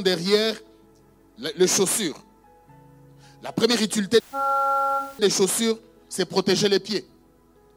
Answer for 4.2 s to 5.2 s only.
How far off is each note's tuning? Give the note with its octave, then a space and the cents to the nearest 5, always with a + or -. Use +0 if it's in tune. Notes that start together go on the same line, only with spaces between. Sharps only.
C#4 -20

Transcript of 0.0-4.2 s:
derrière les chaussures. La première utilité